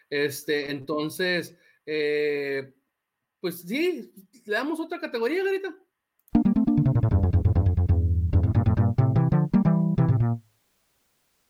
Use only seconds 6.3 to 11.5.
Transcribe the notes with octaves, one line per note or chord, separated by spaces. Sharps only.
A#3 D4
G3 A#3
A3 C4
A#3 D4
D3
C3
A#2
A2
E2 G2
F2
E2 G2
F2 A2
E2 G2
F2
F2
E2 G2
E2 G2
F2 A2
G2 A#2
F2 A2
G2 A#2
A2 C3
C3 E3
D3 F3
G3 A#3
E3 G3
C3 E3
A2 C3
A#2